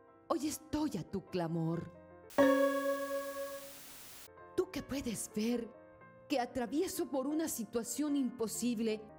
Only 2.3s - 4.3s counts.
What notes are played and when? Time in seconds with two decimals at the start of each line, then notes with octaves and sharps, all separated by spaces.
2.38 C#4 C5 C#5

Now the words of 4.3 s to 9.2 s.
Tú que puedes ver que atravieso por una situación imposible